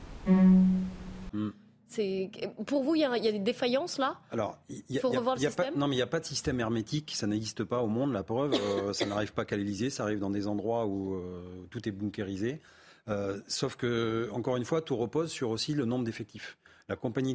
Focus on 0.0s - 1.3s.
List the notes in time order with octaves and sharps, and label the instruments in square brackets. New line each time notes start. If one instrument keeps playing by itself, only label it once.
[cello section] F#3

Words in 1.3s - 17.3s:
Mm. Pour vous, il y, a, des défaillances là? Alors, il faut revoir le système? Non, mais il n'y a pas de système hermétique, ça n'existe pas au monde. La preuve, euh, ça n'arrive pas qu'à l'Elysée, ça arrive dans des endroits où euh, tout est bunkérisé. Euh, sauf que, encore une fois, tout repose sur aussi le nombre d'effectifs la compagnie